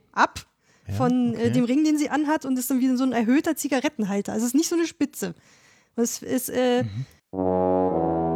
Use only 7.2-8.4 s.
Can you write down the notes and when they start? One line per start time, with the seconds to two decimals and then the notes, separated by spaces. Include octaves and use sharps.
7.34 F#2
7.90 E2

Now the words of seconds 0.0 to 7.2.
ab Ja, von okay. äh, dem Ring, den sie anhat und ist dann wieder so ein erhöhter Zigarettenhalter. Also es ist nicht so eine Spitze. Das ist äh, Ist